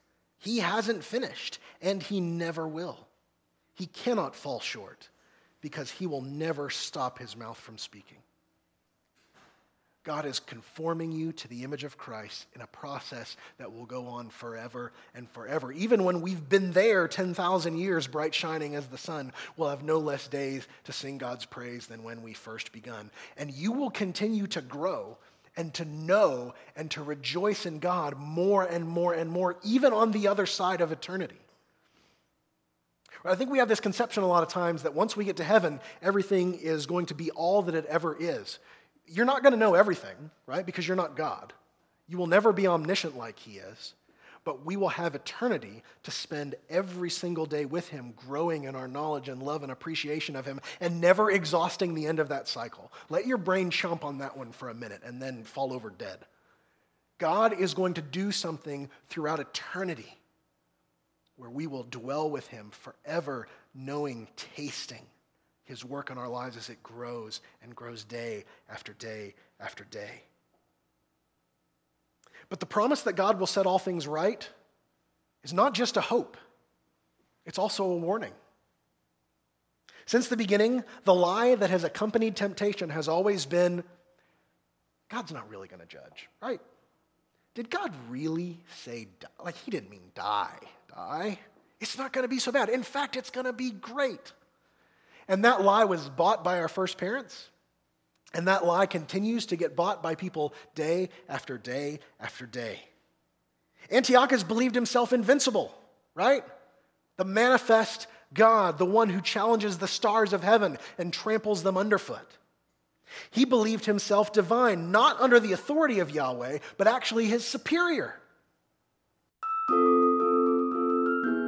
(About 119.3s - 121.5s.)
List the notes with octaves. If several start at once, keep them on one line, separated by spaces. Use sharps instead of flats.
E6
C4 F4 A4 D#6
D6
D#6
C4 F4 A4 E6
D6
D6
D#6
C4 F4 A4 E6
E6
F6
B3 E4 G#4 G6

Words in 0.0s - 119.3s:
He hasn't finished, and he never will. He cannot fall short because he will never stop his mouth from speaking. God is conforming you to the image of Christ in a process that will go on forever and forever. Even when we've been there 10,000 years, bright shining as the sun, we'll have no less days to sing God's praise than when we first begun. And you will continue to grow and to know and to rejoice in God more and more and more, even on the other side of eternity. I think we have this conception a lot of times that once we get to heaven, everything is going to be all that it ever is you're not going to know everything, right? Because you're not God. You will never be omniscient like He is. But we will have eternity to spend every single day with Him, growing in our knowledge and love and appreciation of Him, and never exhausting the end of that cycle. Let your brain chomp on that one for a minute and then fall over dead. God is going to do something throughout eternity where we will dwell with Him forever, knowing, tasting his work in our lives as it grows and grows day after day after day. But the promise that God will set all things right is not just a hope, it's also a warning. Since the beginning, the lie that has accompanied temptation has always been God's not really going to judge, right? Did God really say, die? like, he didn't mean die, die? It's not going to be so bad. In fact, it's going to be great. And that lie was bought by our first parents. And that lie continues to get bought by people day after day after day. Antiochus believed himself invincible, right? The manifest God, the one who challenges the stars of heaven and tramples them underfoot. He believed himself divine, not under the authority of Yahweh, but actually his superior.